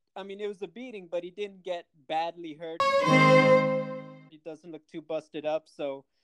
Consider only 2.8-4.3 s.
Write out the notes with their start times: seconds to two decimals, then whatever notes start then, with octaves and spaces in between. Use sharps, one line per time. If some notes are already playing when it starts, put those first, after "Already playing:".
Already playing: C#5
3.05 D#3 G#3 C4 C5